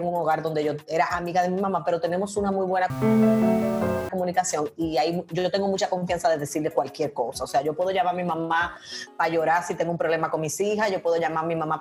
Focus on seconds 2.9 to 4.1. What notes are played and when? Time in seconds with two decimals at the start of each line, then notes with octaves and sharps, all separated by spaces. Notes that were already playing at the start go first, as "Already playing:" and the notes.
Already playing: C3
3.02 A3
3.22 E5
3.42 F#3 E5
3.62 D5
3.81 F#2 C5